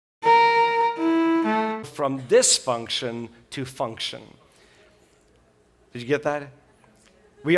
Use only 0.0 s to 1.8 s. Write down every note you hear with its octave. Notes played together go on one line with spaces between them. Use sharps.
A#4
E4
A3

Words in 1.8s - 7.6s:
from dysfunction to function. Did you get that? We